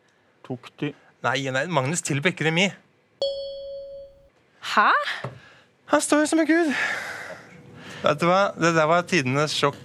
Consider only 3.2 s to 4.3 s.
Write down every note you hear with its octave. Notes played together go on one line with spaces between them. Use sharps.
C#5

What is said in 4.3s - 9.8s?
Hæ? Han står jo som en gud. Vet du hva? Det der var tidenes sjokk.